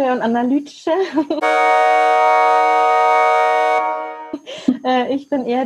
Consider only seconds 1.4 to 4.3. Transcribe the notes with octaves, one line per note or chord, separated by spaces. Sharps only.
D#4 A#4 C#5 F#5